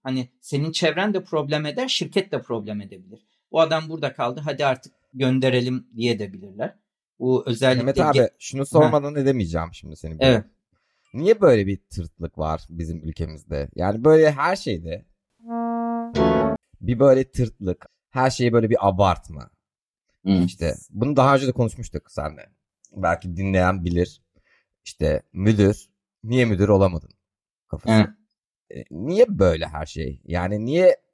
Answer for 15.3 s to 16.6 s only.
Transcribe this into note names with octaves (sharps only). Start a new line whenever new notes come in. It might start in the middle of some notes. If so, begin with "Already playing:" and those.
A#3
D#2 F3 A3 C#4 F#4 A#4 B4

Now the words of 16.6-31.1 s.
bir böyle tırtlık, her şeyi böyle bir abartma. Hı. İşte bunu daha önce de konuşmuştuk seninle. Belki dinleyen bilir. İşte müdür, niye müdür olamadın? Kafası. Evet. E, Niye böyle her şey? Yani niye